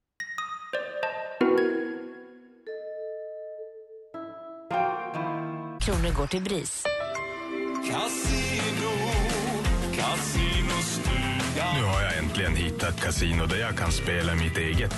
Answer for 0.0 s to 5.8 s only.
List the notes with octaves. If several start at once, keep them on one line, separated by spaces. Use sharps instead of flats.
A#6
D#6
C5 D5
C5 D#5 A5
B3 C4 E4 F#4 A#4 B4
G#6
A4 D#5
E4
F3 A#3 F#4 C5 G5
D#3 F3 E4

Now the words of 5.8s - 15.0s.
kronor går till BRIS. Casino. Nu har jag äntligen hittat ett kasino där jag kan spela i mitt eget